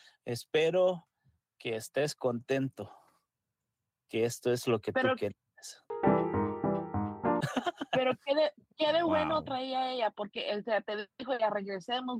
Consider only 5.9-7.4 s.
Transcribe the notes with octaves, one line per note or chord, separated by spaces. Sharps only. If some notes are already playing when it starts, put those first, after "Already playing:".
Already playing: G#4 A#4
E3 G3 G4 A4
G#2 G#4 A#4
E3 G3
G#2
F3 A#3 D4 F4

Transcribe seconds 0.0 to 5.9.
espero que estés contento, que esto es lo que Pero- tú quieres.